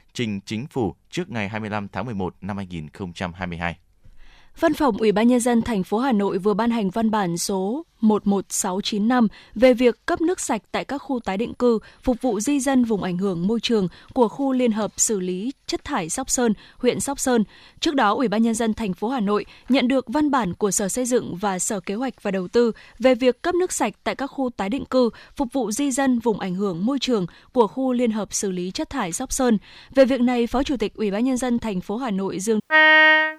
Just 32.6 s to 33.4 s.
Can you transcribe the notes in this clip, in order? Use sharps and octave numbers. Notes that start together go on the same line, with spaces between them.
D#4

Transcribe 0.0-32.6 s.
trình chính phủ trước ngày 25 tháng 11 năm 2022. Văn phòng Ủy ban nhân dân thành phố Hà Nội vừa ban hành văn bản số 11695 về việc cấp nước sạch tại các khu tái định cư phục vụ di dân vùng ảnh hưởng môi trường của khu liên hợp xử lý chất thải Sóc Sơn, huyện Sóc Sơn. Trước đó, Ủy ban nhân dân thành phố Hà Nội nhận được văn bản của Sở Xây dựng và Sở Kế hoạch và Đầu tư về việc cấp nước sạch tại các khu tái định cư phục vụ di dân vùng ảnh hưởng môi trường của khu liên hợp xử lý chất thải Sóc Sơn. Về việc này, Phó Chủ tịch Ủy ban nhân dân thành phố Hà Nội Dương